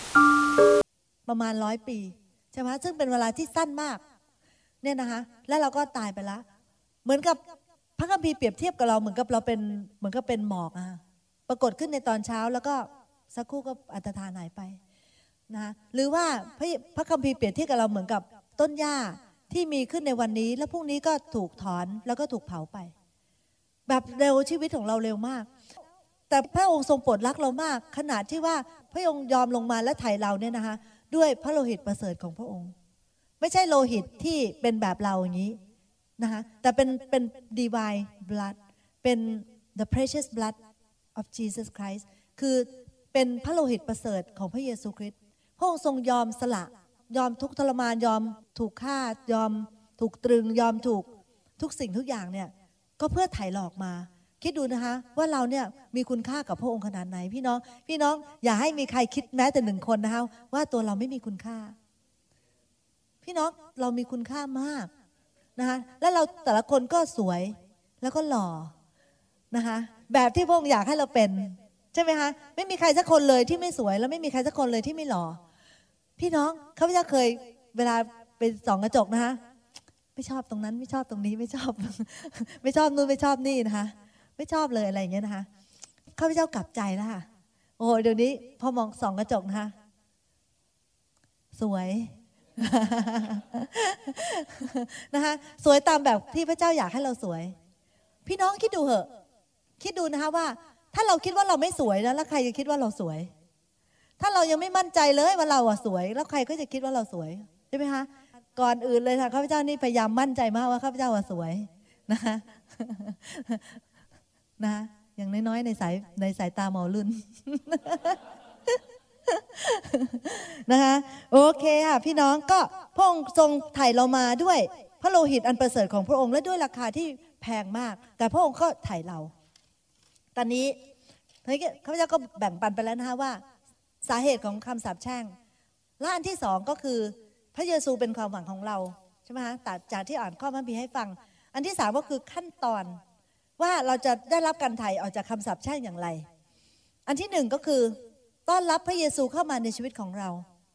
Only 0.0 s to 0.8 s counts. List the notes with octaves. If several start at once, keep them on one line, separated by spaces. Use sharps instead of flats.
D4 D6 F6
G#4 B4 D5